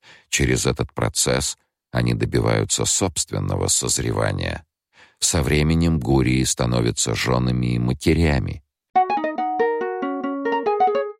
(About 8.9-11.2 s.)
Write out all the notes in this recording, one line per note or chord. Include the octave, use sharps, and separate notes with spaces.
F#4 F#5
G#5
D#4
D#5
D#4 F#5
A#4
F#4
C#4
C#4
A#4
A#5
G#4 G#5
F#5
G#4
C#5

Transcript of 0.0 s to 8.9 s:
Через этот процесс они добиваются собственного созревания. Со временем гурии становятся женами и матерями,